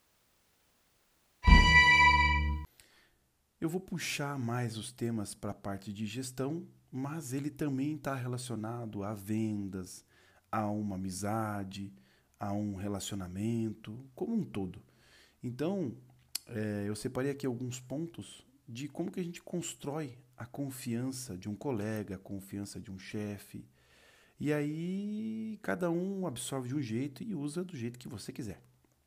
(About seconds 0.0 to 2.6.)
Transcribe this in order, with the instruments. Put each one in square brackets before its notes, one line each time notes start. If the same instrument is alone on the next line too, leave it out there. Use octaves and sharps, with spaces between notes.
[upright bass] D2 D#3 [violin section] B5 D7